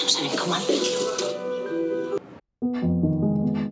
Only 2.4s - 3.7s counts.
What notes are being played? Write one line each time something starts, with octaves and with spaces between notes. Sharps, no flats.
B3
F2
D#3
G#3
B3